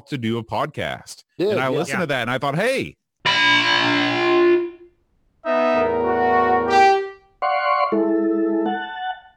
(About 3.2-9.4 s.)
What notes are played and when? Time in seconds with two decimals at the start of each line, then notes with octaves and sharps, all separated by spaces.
3.26 F4 B5
5.45 B3 D#4 E5
5.74 E2 A2 A#4
6.04 F#4
6.67 G4
7.42 D5 F5 F#5 C6 C#6
7.92 G#3 E4 A4
8.66 F#5 A5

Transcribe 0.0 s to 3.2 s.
to do a podcast, Yeah, and I yeah. listened Yeah. to that, and I thought, hey,